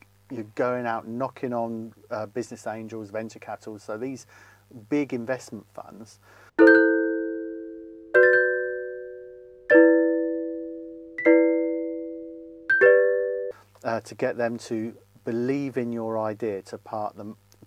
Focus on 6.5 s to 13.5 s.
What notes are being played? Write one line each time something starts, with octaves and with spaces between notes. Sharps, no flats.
E4 A4 C5 F#6
G6
F#6
F#4 B4 D5 G6
A6
G6
E4 B4 D5 A6
B6
E4 B4 D5 C7
G6
G4 B4 D5 A6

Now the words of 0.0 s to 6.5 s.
you're going out knocking on uh, business angels, venture capital, so these big investment funds,